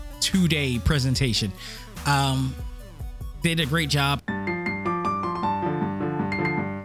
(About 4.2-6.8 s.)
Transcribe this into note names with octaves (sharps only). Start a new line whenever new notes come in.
G2 A6
F3 C7
G2 C7
F3 D6
G2 D6
F3 C6
C6
G2 A5
D3 F3
G2
D3 F3
G2
C7
D3 F3
C7
G2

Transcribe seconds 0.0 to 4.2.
two day presentation. Um, they did a great job.